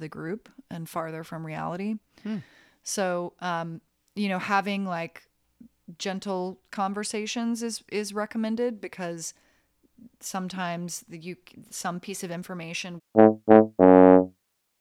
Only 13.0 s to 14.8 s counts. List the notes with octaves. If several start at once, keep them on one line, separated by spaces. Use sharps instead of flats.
A2
A2
F#2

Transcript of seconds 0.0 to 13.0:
the group and farther from reality. So um, you know having like gentle conversations is is recommended because sometimes the, you some piece of information